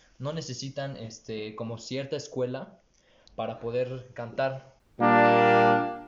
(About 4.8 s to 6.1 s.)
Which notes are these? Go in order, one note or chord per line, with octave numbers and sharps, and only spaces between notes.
A#2 G3 A#3 D4